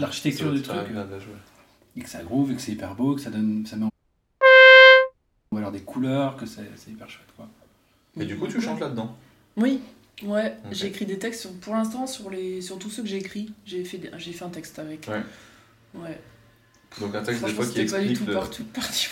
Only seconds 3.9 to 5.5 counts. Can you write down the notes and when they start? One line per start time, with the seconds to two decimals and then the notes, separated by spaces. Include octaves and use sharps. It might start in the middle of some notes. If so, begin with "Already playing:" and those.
4.43 C5